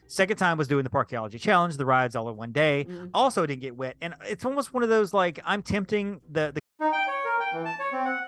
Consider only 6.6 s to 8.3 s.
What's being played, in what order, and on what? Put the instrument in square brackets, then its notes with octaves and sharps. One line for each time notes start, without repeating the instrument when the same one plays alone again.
[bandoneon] D#4
G5
C#5
A#4
G5
E3
A5
C#5
C4
F#5